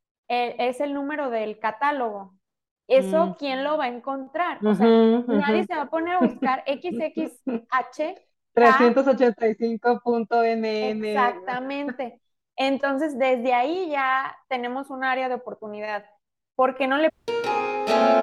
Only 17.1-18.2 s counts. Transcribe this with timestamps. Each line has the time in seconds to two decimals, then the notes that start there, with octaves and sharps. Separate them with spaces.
17.28 A#4
17.44 C4 G#4
17.87 A3 A#3 C4 C#4 F4